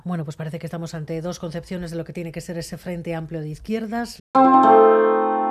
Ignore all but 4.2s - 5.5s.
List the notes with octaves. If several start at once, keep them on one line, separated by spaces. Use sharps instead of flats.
C4
F4
D#4
A3